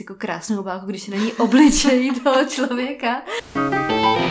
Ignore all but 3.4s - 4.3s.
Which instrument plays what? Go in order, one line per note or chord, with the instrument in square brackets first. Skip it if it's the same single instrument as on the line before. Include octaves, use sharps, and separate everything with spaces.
[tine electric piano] C#3 [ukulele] C#4 D#4
[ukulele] D#4 G4
[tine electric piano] A2 [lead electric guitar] A4
[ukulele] G5 B5
[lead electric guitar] E2 A#4 [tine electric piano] C3 F3